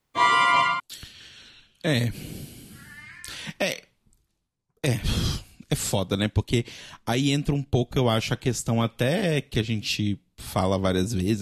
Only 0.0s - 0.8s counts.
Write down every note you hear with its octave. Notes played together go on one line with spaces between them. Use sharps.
F5 B5 C6 D6